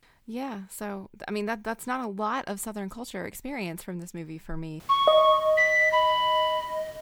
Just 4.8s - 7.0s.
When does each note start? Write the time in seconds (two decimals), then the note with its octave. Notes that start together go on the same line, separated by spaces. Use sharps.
4.89 C#6
5.07 D#5
5.57 B6
5.93 B5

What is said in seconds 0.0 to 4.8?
Yeah. So i mean that that's not a lot of southern culture experience from this movie for me.